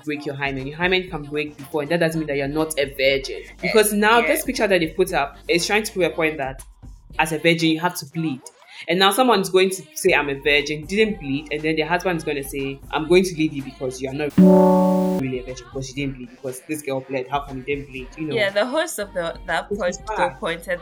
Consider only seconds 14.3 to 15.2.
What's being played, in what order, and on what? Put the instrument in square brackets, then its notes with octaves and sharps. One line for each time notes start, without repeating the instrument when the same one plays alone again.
[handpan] F#3 D4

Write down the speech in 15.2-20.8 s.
really a virgin because you didn't bleed because this girl bled. How come you didn't bleed? You know? Yeah, the host of the that post pointed